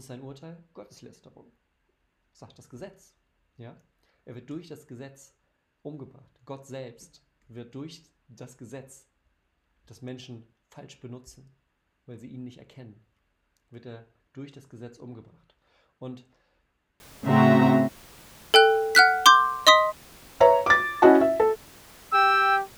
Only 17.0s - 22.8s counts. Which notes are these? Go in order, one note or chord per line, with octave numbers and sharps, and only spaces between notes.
A2 C#3 C4 F#4 E5 A#5
A4 G5 F#6
F#5 F6 F#6 B6
C6 D6 G6
D#5 C6 D#6 B6
B4 C#5 E5 A#5
D6 A6
C#4 E4 F#4 D#5 F#5 A5
E5
A4
G4 G5 E6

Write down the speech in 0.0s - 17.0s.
ist sein Urteil? Gotteslästerung sagt das Gesetz. Ja? Er wird durch das Gesetz umgebracht. Gott selbst wird durch das Gesetz, das Menschen falsch benutzen, weil sie ihn nicht erkennen, wird er durch das Gesetz umgebracht. Und